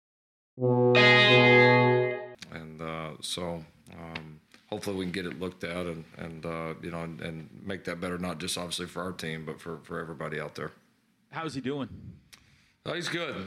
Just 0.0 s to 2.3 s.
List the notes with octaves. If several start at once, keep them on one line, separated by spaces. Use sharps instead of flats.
B2
G#4 D#5
B2